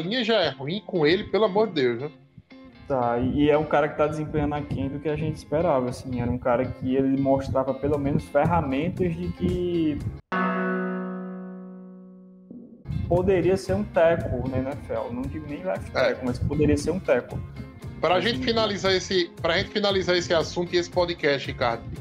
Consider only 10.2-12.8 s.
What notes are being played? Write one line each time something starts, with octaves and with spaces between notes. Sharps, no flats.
F#3 B3 E5 F5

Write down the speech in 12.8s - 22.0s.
poderia ser um teco na NFL, não digo nem left É. tackle, mas poderia ser um teco. Pra gente finalizar esse, pra gente finalizar esse assunto e esse podcast, Ricardo,